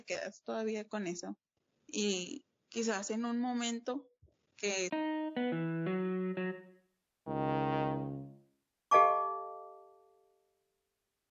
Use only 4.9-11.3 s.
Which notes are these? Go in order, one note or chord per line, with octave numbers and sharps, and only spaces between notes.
D#4
B3
E3
F#3
F#3
C#2 D#3
G4 A4 D#5 F5 A5 D6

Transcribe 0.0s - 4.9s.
quedas todavía con eso. Y quizás en un momento que